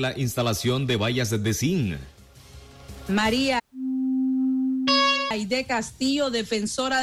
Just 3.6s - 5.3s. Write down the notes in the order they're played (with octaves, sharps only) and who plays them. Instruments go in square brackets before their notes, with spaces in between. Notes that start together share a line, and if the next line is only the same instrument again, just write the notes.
[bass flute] C4
[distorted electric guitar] C#5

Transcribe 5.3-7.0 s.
Aide Castillo, defensora